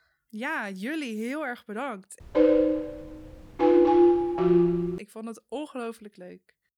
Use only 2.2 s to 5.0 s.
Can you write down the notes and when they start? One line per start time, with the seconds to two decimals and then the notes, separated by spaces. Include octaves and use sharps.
2.35 D#4 B4 C5 D5
3.59 D4 D#4 F4 B4 G#5
3.85 F4 G#5
4.38 F3 F4 F#4